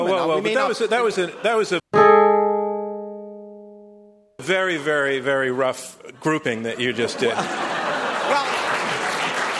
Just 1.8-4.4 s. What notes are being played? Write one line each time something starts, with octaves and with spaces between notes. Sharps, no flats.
G#3 G#4 A4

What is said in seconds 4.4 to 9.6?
very, very, very rough grouping that you just did. Well,